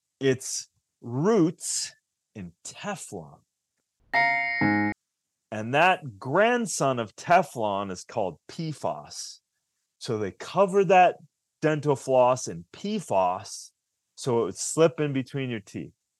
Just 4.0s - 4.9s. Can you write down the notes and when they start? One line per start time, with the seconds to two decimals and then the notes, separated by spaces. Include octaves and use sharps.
4.14 F5 A#5 A#6 C7 C#7
4.61 G#2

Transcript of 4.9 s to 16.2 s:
And that grandson of Teflon is called PFAS. So they cover that dental floss in PFAS so it would slip in between your teeth.